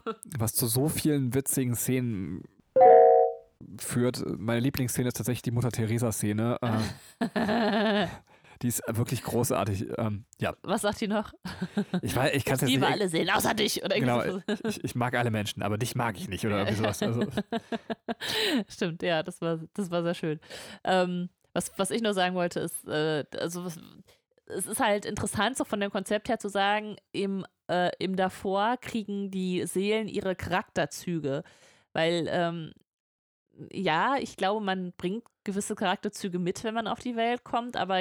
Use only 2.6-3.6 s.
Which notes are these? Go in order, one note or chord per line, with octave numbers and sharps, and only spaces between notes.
A#4 C5 E5 F#5